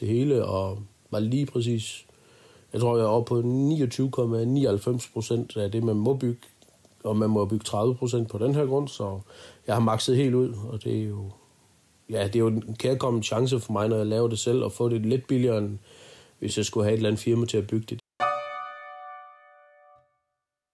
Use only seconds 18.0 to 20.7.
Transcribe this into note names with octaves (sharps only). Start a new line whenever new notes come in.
D5 F#5 D6 D#6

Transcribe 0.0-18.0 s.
det hele, og var lige præcis, jeg tror, jeg er oppe på 29,99 procent af det, man må bygge, og man må bygge 30 procent på den her grund, så jeg har makset helt ud, og det er jo, ja, det er jo en kærkommen chance for mig, når jeg laver det selv, at få det lidt billigere, end hvis jeg skulle have et eller andet firma til at bygge det.